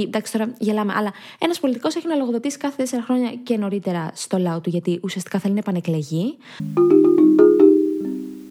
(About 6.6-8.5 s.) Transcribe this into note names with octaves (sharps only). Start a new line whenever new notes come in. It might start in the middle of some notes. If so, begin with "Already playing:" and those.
Already playing: D#3 G#3 C#4
F4
D#4 G4
F4
G3 C4 D#4
F4 G#4
D#4 G4
G3 C4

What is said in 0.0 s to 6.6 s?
Εντάξει, τώρα γελάμε, αλλά ένας πολιτικός έχει να λογοδοτήσει κάθε τέσσερα χρόνια και νωρίτερα στο λαό του, γιατί ουσιαστικά θέλει να επανεκλεγεί.